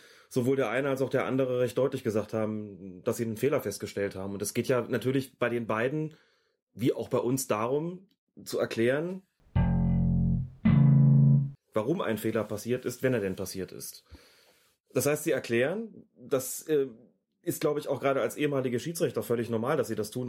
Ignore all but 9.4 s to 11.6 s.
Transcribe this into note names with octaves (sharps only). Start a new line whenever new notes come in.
F1
C#3 E3 A3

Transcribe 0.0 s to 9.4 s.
sowohl der eine als auch der andere recht deutlich gesagt haben, dass sie einen Fehler festgestellt haben. Und es geht ja natürlich bei den beiden, wie auch bei uns, darum zu erklären,